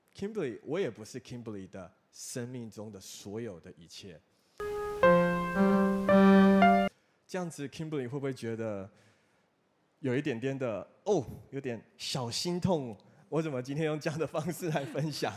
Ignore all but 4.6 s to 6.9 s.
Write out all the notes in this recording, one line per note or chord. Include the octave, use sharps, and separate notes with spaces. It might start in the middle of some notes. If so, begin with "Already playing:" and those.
Already playing: G#4
F3 C5
G3
G3 D5
F5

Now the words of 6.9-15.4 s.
这样子，Kimberly 会不会觉得 有一点点的哦，有点小心痛？我怎么今天用这样的方式来分享？